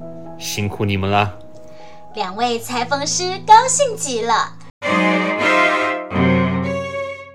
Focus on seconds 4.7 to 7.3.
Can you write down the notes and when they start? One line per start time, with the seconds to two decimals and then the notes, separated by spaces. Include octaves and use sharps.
4.82 F#3 G#3 D#4 G#4 C5 D5
5.38 D#4 F4 G4 C5 E5 F5
6.10 F#2 C3
6.63 C#5